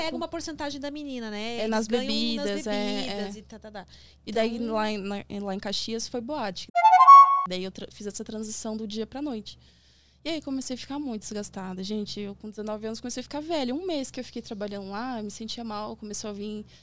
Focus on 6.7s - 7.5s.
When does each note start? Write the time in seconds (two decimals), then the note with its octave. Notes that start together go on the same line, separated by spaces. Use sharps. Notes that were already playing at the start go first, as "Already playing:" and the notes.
6.75 F5
6.83 A5
6.91 F#5
6.98 C6
7.06 C#6